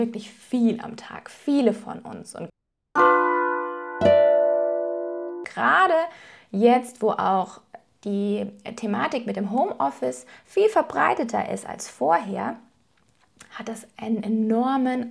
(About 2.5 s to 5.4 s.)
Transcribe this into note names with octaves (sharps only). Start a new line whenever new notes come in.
D4 F4 B4
D5 E5